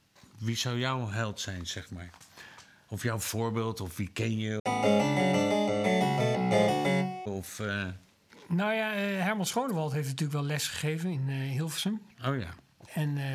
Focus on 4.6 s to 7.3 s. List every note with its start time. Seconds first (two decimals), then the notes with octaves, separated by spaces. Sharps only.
4.66 A1 B3
4.83 G#2 G#3 C#4
5.00 C#2 D4
5.17 C#3 F#3
5.33 G#2 D4
5.51 G#3
5.68 G#2
5.84 F#3 A3
6.01 C#2 F#4
6.18 B2 A3
6.35 B1
6.51 A2 F3 G#3
6.68 D2 F#4
6.85 C#3 F#3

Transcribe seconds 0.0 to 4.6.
wie zou jouw held zijn, zeg maar? Of jouw voorbeeld, of wie ken je?